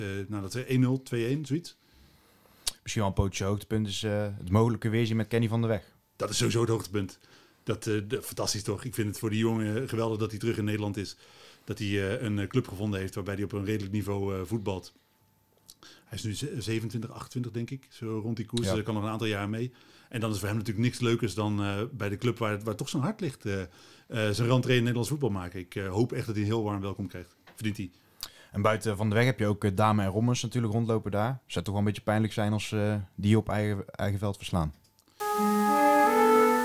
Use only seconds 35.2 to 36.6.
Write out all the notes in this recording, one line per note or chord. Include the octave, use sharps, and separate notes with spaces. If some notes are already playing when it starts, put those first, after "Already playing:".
Already playing: G#4
G#3
D4
B3 A4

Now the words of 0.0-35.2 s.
eh, nou, dat is 1-0, 2-1, zoiets. misschien wel een pootje hoogtepunt is eh, het mogelijke weerzien met Kenny van der Weg. Dat is sowieso het hoogtepunt. Dat, de- fantastisch toch? Ik vind het voor die jongen geweldig dat hij terug in Nederland is. Dat hij een club gevonden heeft waarbij hij op een redelijk niveau voetbalt. Hij is nu ze- 27, 28 denk ik. Zo rond die koers. Ja. Kan nog een aantal jaar mee. En dan is voor hem natuurlijk niks leukers dan eh, bij de club waar, waar toch zijn hart ligt. eh, zijn in Nederlands voetbal maken. Ik hoop echt dat hij een heel warm welkom krijgt. Verdient hij. En buiten van de weg heb je ook Dame en Rommers natuurlijk rondlopen daar. Zou toch wel een beetje pijnlijk zijn als die op eigen, eigen veld verslaan.